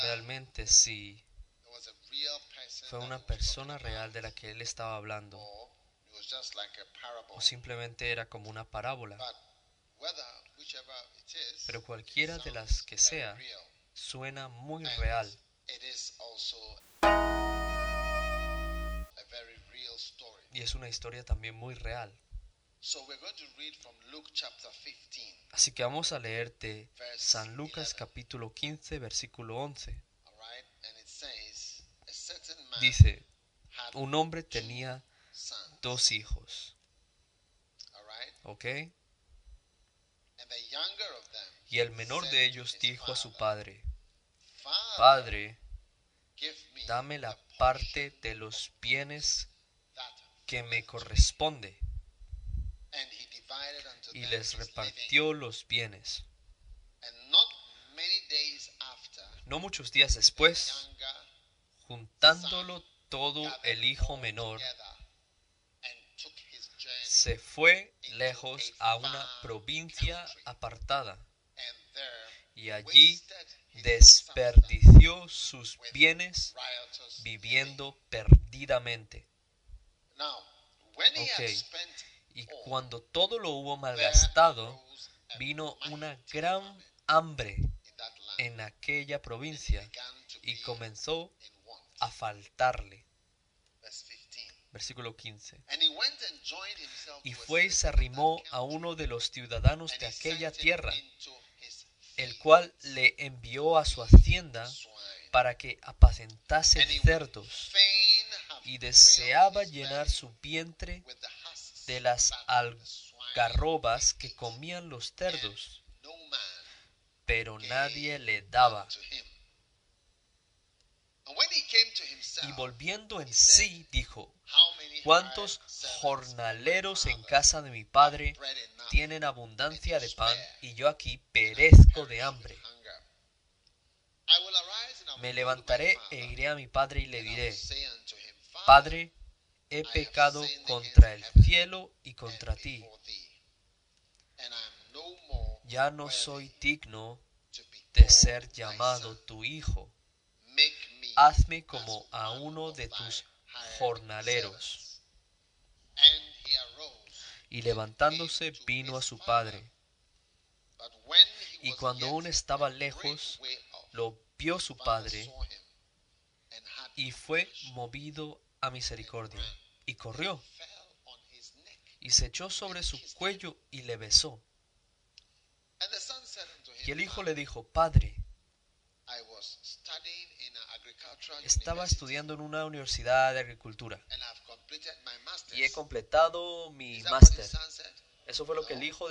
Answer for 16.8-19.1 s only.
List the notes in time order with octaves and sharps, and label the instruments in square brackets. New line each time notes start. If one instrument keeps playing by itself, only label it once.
[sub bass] A1 [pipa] G#3 [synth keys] E4 F#5 A#5 [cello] D#5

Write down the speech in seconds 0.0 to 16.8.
realmente si fue una persona real de la que él estaba hablando o simplemente era como una parábola. Pero cualquiera de las que sea suena muy real